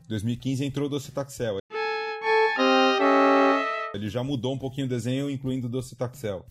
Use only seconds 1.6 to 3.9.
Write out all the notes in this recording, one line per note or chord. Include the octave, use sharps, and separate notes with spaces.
A4 G#5
A4 G#5 A5 C#6
C4 G4 D#5 F6
C#4 A4 D#5 E5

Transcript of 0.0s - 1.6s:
2015 entrou o docetaxel.